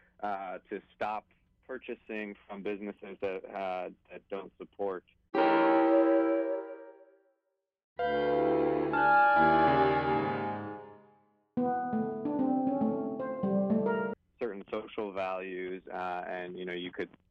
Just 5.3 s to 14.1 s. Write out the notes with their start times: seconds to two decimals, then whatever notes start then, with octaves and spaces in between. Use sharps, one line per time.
5.35 E4 G4 A#4 C#5
7.99 D2 B4 F5 B5 G6
8.35 E4 G4
8.93 D5 G#5 A5 F6 F#6
9.36 D#2 E4
9.67 C#3 G4
10.16 G#2
11.57 B3
11.93 A3
12.25 D4
12.39 C4
12.67 C#4
12.81 A3
13.20 C5
13.43 G3
13.70 A3
13.86 A#4